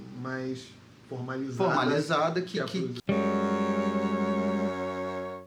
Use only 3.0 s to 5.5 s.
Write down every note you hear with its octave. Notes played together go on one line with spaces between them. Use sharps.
F#2 G3 G#3 C#5